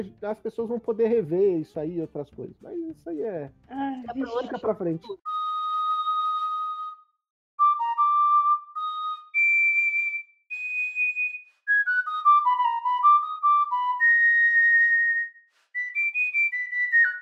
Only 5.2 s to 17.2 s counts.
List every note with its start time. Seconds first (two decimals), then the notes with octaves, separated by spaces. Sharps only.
5.26 D#6
7.59 D6
7.79 A#5
7.97 D6
8.76 D#6
9.34 D7
10.51 D#7
11.68 G#6
11.86 F#6
12.06 D#6
12.25 D6
12.45 B5
12.57 B5
12.64 A#5
12.84 B5
13.03 D6
13.22 D#6
13.42 D6
13.71 B5
14.00 A#6
15.75 B6
15.95 D7
16.14 D#7
16.33 D7
16.52 B6
16.71 B6
16.92 A#6
17.04 F#6